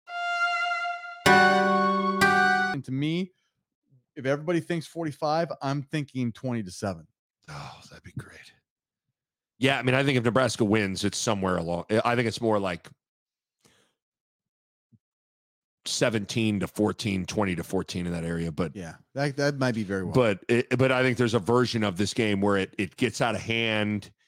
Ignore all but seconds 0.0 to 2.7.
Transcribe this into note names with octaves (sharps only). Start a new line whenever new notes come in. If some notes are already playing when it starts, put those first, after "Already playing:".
F5
G3 F#4 F#5
C#6
G4 F#5